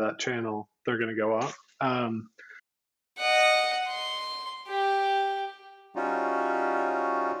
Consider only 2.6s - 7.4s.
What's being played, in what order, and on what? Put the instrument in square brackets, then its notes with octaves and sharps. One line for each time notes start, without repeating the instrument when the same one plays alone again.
[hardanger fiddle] D#5 F#5
C6
G4
[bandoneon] G3 C#4 D#4 F4 F#4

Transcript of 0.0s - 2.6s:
that channel, they're going to go up. Um,